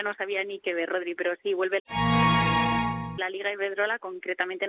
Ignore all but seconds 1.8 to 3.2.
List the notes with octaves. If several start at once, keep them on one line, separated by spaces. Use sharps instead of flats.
A#1 E3 A#3 G#5 A#5 C#6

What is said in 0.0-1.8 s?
no sabía ni qué ver, Rodri, pero sí, vuelve